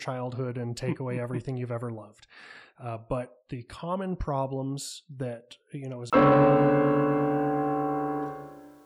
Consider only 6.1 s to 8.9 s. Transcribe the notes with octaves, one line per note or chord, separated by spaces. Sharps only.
C#2 D3 B3 C5 C#5 E6